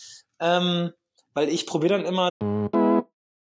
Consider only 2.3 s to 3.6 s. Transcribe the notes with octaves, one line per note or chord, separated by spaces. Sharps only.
G#2
G#3 B3 E4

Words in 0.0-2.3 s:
Ähm, weil ich probiere dann immer,